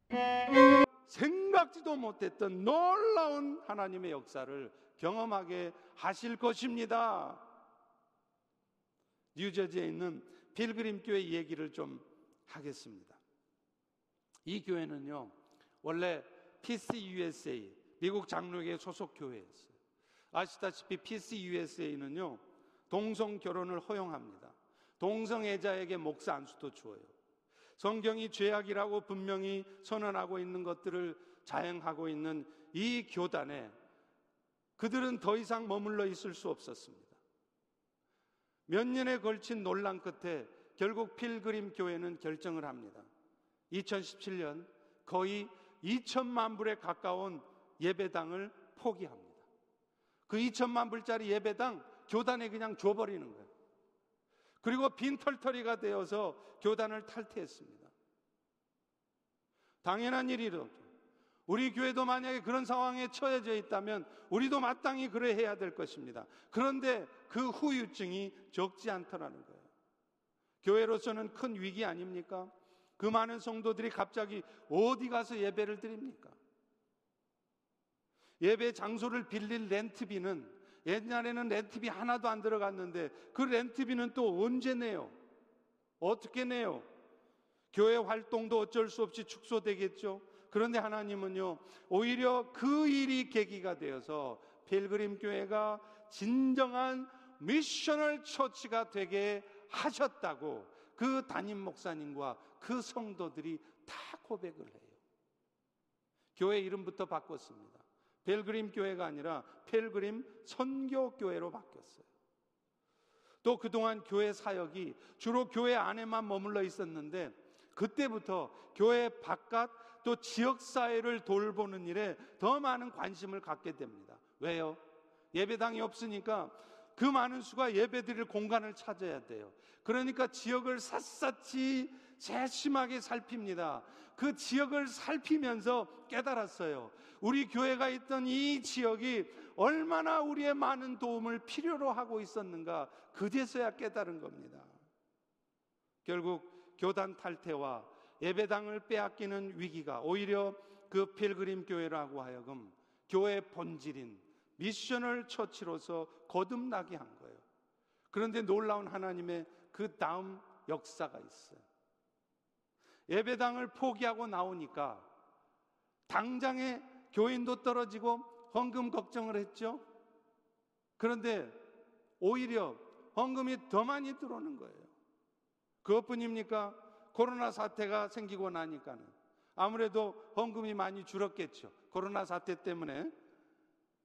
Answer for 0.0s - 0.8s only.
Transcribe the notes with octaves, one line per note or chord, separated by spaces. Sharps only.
B3
C#4 C5